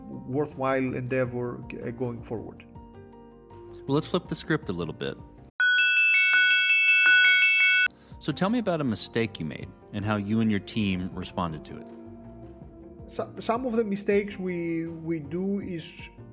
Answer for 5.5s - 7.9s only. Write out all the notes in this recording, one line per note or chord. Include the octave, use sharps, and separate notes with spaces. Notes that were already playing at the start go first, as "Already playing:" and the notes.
F#6
E7
E7
C#7
F#6
E7
E7
E7
F#6
C#7
E7
C#7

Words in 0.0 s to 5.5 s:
worthwhile endeavor uh, going forward. Well let's flip the script a little bit.